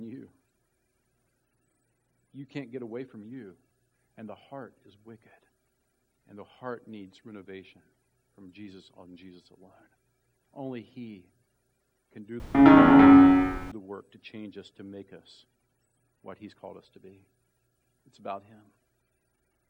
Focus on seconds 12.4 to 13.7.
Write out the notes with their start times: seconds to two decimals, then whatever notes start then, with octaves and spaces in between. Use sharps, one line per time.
12.55 C#3
12.66 D#3
12.77 E2
12.88 C#3
12.99 F#2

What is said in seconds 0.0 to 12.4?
you. You can't get away from you. And the heart is wicked. And the heart needs renovation from Jesus on Jesus alone. Only He can do